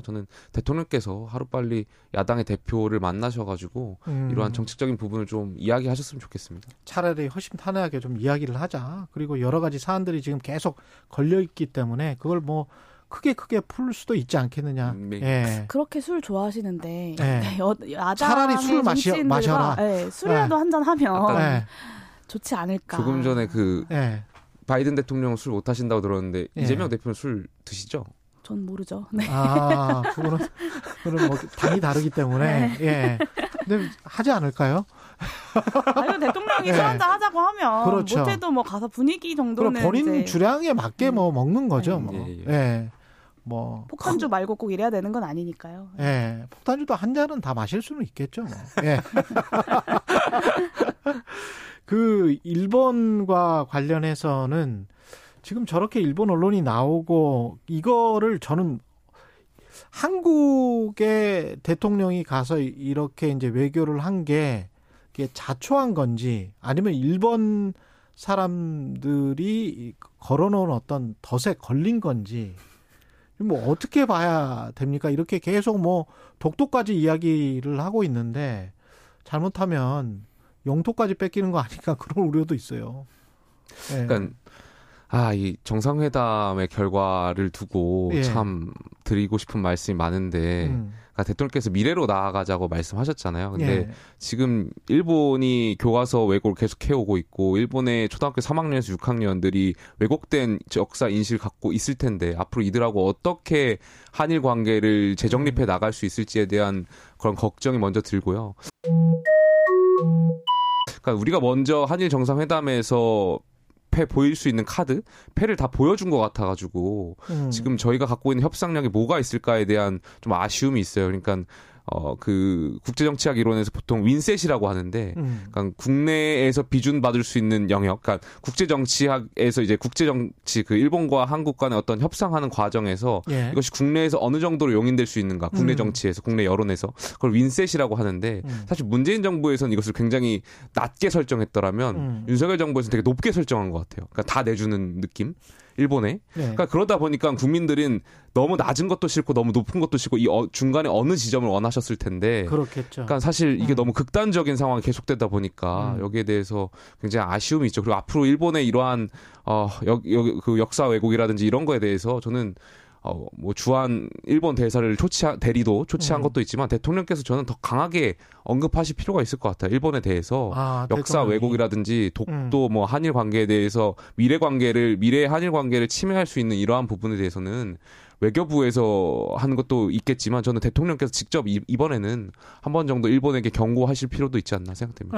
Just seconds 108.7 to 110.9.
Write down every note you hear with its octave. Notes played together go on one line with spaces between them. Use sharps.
E3
D#5
F#4
E3
B5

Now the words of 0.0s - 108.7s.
저는 대통령께서 하루빨리 야당의 대표를 만나셔가지고 음. 이러한 정책적인 부분을 좀 이야기하셨으면 좋겠습니다. 차라리 허심탄회하게 좀 이야기를 하자. 그리고 여러 가지 사안들이 지금 계속 걸려 있기 때문에 그걸 뭐 크게 크게 풀 수도 있지 않겠느냐. 음, 네. 예. 그렇게 술 좋아하시는데 네. 여, 야당의 차라리 술 정치인들과, 마셔라. 예, 술이라도 네. 한잔 하면 예. 좋지 않을까. 조금 전에 그 예. 바이든 대통령 술 못 하신다고 들었는데 예. 이재명 대표는 술 드시죠? 전 모르죠. 네. 아, 그거는, 그거는 뭐, 당이 다르기 때문에, 예. 근데 하지 않을까요? 아니면 대통령이 네. 술 한잔 하자고 하면 그렇죠. 못해도 뭐 가서 분위기 정도는 본인 이제 주량에 맞게 뭐 먹는 거죠, 뭐. 예, 예. 예. 뭐. 폭탄주 말고 꼭 이래야 되는 건 아니니까요. 예. 폭탄주도 한 잔은 다 마실 수는 있겠죠, 뭐. 예. 그, 일본과 관련해서는 지금 저렇게 일본 언론이 나오고 이거를 저는 한국의 대통령이 가서 이렇게 이제 외교를 한 게 자초한 건지 아니면 일본 사람들이 걸어놓은 어떤 덫에 걸린 건지 뭐 어떻게 봐야 됩니까? 이렇게 계속 뭐 독도까지 이야기를 하고 있는데 잘못하면 영토까지 뺏기는 거 아닌가 그런 우려도 있어요. 예. 그러니까 아, 이 정상회담의 결과를 두고 예. 참 드리고 싶은 말씀이 많은데, 음. 그러니까 대통령께서 미래로 나아가자고 말씀하셨잖아요. 근데 예. 지금 일본이 교과서 왜곡을 계속 해오고 있고, 일본의 초등학교 3학년에서 6학년들이 왜곡된 역사 인식을 갖고 있을 텐데, 앞으로 이들하고 어떻게 한일 관계를 재정립해 나갈 수 있을지에 대한 그런 걱정이 먼저 들고요.